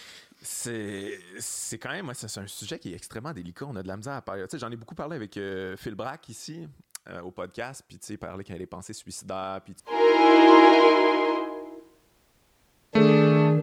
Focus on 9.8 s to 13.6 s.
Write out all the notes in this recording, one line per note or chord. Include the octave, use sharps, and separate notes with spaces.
D#4 E4 F#4 A#4 G#5 C6
D#3 A3 D4 G#4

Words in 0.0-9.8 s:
C'est, c'est quand même, c'est un sujet qui est extrêmement délicat. On a de la misère à parler. Tu sais, j'en ai beaucoup parlé avec euh, Phil Brack ici. Euh, au podcast, puis tu sais, il parlait qu'il a des pensées suicidaires, puis tout